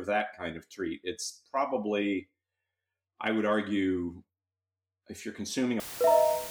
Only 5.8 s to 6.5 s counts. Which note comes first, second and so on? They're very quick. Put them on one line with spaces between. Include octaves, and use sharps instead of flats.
B4 E5 A#5 D#5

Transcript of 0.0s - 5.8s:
of that kind of treat. It's probably, I would argue, if you're consuming